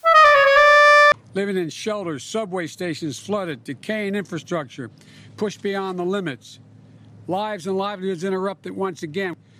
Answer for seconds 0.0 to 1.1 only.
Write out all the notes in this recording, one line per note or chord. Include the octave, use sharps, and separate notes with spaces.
E5
D#5
D5
C#5
C#5
D5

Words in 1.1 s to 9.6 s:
living in shelters, subway stations flooded, decaying infrastructure pushed beyond the limits, lives and livelihoods interrupted once again.